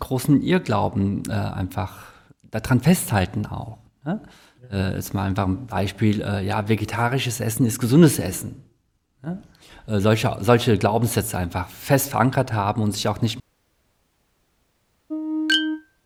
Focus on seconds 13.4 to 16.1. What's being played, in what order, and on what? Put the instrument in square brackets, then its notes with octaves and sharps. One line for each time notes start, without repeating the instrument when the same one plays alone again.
[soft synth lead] D#4
[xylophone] G6 F#7 G7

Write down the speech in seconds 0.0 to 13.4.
großen Irrglauben äh, einfach daran festhalten auch. Ne? Äh, jetzt mal einfach ein Beispiel, äh, ja, vegetarisches Essen ist gesundes Essen. Ne? Äh, solche, solche Glaubenssätze einfach fest verankert haben und sich auch nicht